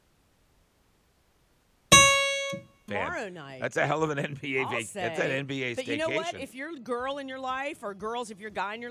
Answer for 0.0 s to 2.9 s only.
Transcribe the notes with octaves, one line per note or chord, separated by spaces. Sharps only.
C#5